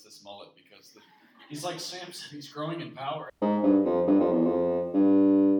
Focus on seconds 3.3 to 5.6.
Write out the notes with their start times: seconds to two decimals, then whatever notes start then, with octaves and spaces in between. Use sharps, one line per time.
3.42 G#2
3.63 G2
3.85 F2
4.08 G2
4.20 F2
4.32 E2
4.46 F2
4.94 G2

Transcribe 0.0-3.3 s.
this mullet because the, he's like Samson. He's growing in power